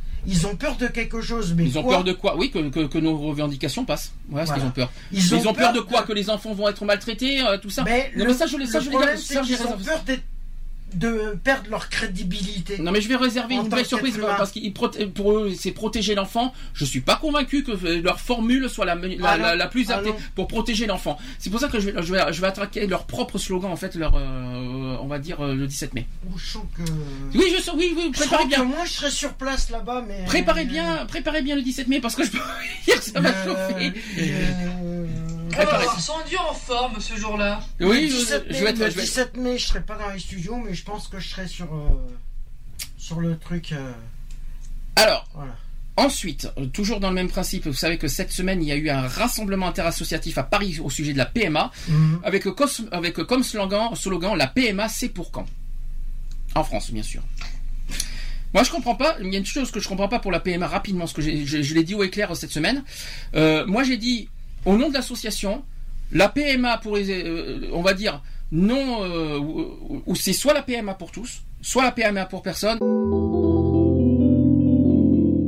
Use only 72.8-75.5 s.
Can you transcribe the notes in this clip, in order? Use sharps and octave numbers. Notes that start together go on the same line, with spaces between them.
A3 G4 B4
F2
E4 G4
F2
F4
E4 G4
C3
G4
F4
F2 C4 E4
F2 B3
C4
C3 B3 D4
F3
C4
F2 B3 D4
F4
A3 C4 E4
A3 C4 E4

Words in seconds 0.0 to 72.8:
Ils ont peur de quelque chose, mais Ils ont quoi peur de quoi? Oui, que, que, que nos revendications passent. Voilà, ce Voilà. qu'ils ont peur. Ils ont ont peur peur de quoi? Que les enfants vont être maltraités, euh, tout ça? Mais non, le, mais ça, je, ça, je problème, c'est qu'ils ont peur d'être- de perdre leur crédibilité. Non mais je vais réserver une qu'être surprise humain. parce qu'ils pour eux c'est protéger l'enfant. Je suis pas convaincu que euh, leur formule soit la, la, Ah la, la plus Ah adaptée non. pour protéger l'enfant. C'est pour ça que je vais, je vais, je vais attaquer leur propre slogan en fait, leur, euh, on va dire euh, le 17 mai. Ou je sens que... Oui, je sais, oui, oui, Je préparez sens bien. que moi, je serais sur place là-bas, mais... Préparez bien, préparez bien le 17 mai parce que je peux vous dire que ça va Euh, chauffer. euh, On va avoir Sandy en forme ce jour-là. Oui, le je, 17 je mai, vais être, le je vais être- 17 mai, je serai pas dans les studios, mais je pense que je serai sur euh, sur le truc. euh, Alors, Voilà. ensuite, euh, toujours dans le même principe, vous savez que cette semaine, il y a eu un rassemblement interassociatif à Paris au sujet de la PMA, Mhm. avec, comme slogan, slogan la PMA, c'est pour quand? En France, bien sûr. Moi, je comprends pas. Il y a une chose que je comprends pas pour la PMA rapidement, ce que je, je l'ai dit au éclair cette semaine. Euh, moi, j'ai dit au nom de l'association, la PMA pour les, euh, on va dire non, euh, ou ou c'est soit la PMA pour tous, soit la PMA pour personne,